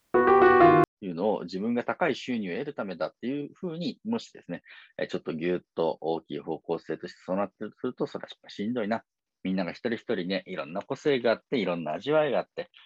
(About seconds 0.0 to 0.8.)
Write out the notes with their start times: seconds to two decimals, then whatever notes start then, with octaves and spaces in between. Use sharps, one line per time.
0.14 B3 F#4
0.27 G4
0.42 F#4
0.60 D#3 F4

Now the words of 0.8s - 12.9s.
いうのを自分が高い収入を得るためだっていうふうに、もしですね、ちょっとぎゅっと大きい方向性としてそうなってるとすると、それはしんどいな。みんなが一人一人ね、いろんな個性があって、いろんな味わいがあって、